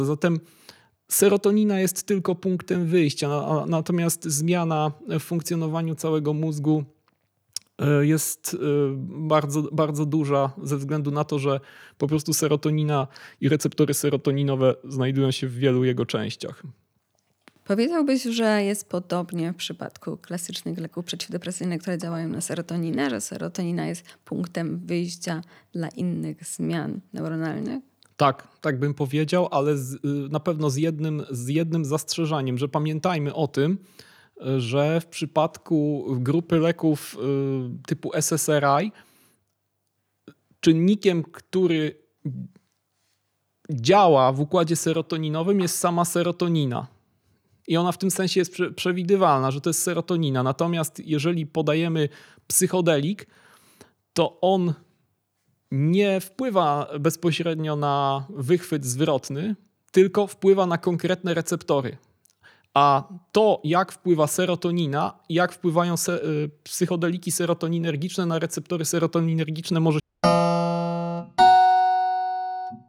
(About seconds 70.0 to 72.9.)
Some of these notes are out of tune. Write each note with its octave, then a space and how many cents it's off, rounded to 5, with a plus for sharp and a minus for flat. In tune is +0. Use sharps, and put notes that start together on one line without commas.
F3 -40 D#5 -35
F#4 +0 A#5 +0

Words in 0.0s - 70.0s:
Zatem serotonina jest tylko punktem wyjścia, natomiast zmiana w funkcjonowaniu całego mózgu jest e, bardzo, bardzo duża ze względu na to, że po prostu serotonina i receptory serotoninowe znajdują się w wielu jego częściach. Powiedziałbyś, że jest podobnie w przypadku klasycznych leków przeciwdepresyjnych, które działają na serotoninę, że serotonina jest punktem wyjścia dla innych zmian neuronalnych? Tak, tak bym powiedział, ale z, y, na pewno z jednym, z jednym zastrzeżeniem, że pamiętajmy o tym, że w przypadku grupy leków y, typu SSRI czynnikiem, który działa w układzie serotoninowym jest sama serotonina. I ona w tym sensie jest przewidywalna, że to jest serotonina. Natomiast jeżeli podajemy psychodelik, to on nie wpływa bezpośrednio na wychwyt zwrotny, tylko wpływa na konkretne receptory. A to, jak wpływa serotonina, jak wpływają se y, psychodeliki serotoninergiczne na receptory serotoninergiczne, może